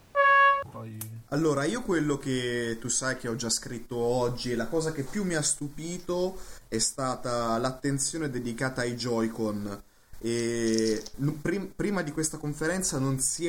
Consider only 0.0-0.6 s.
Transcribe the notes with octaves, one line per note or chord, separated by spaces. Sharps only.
C#5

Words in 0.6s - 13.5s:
Poi... Allora, io quello che tu sai che ho già scritto oggi e la cosa che più mi ha stupito è stata l'attenzione dedicata ai Joy-Con. E prima di questa conferenza non si